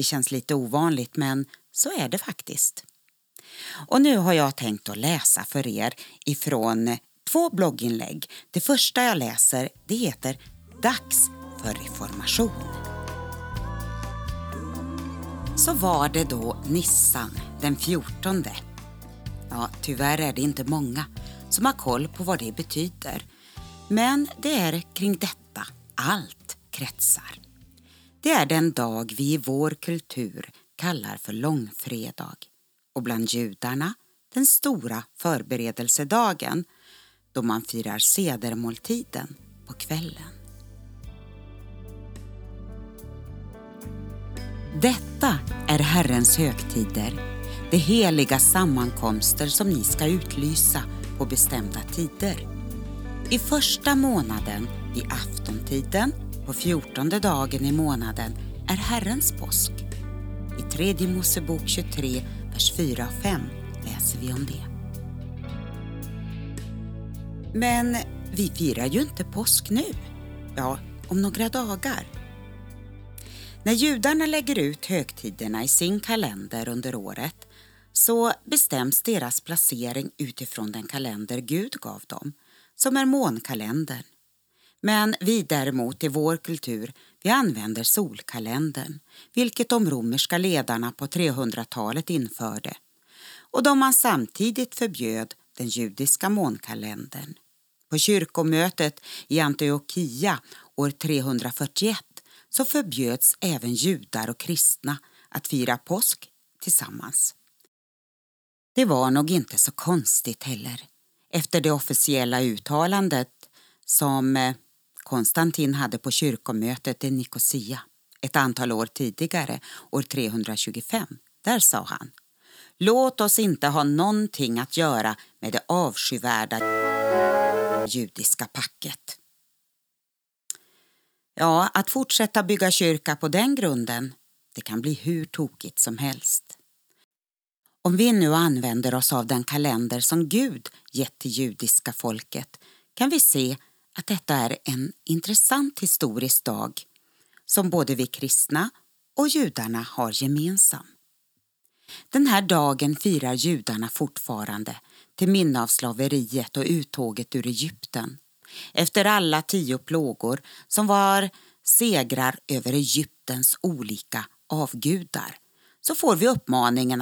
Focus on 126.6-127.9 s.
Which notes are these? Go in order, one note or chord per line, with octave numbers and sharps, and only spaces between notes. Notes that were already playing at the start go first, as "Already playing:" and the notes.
Already playing: A2 E5
C#4
G#3 F#4
G#4
A2
A4
A2 A4